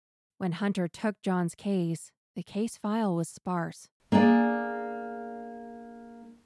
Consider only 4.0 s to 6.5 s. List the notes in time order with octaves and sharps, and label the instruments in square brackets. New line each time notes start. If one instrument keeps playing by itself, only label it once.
[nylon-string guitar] A#3 D4 G#4 D5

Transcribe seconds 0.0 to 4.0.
When Hunter took John's case, the case file was sparse.